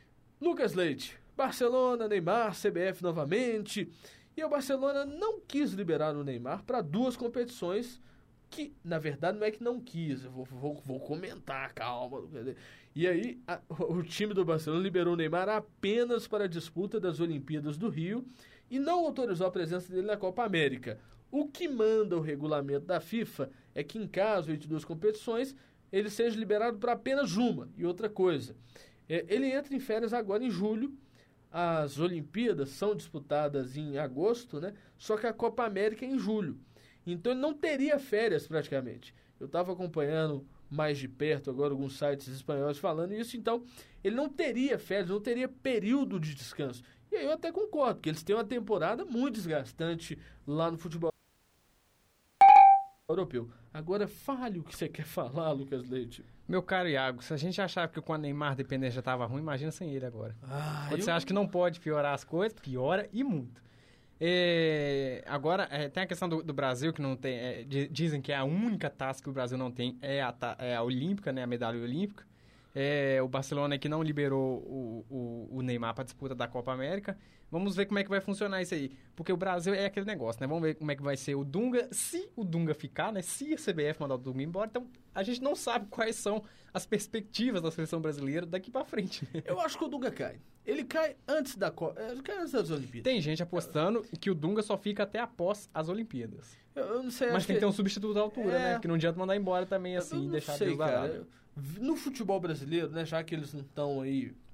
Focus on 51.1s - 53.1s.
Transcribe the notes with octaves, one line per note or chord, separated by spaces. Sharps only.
G5
G#5
G5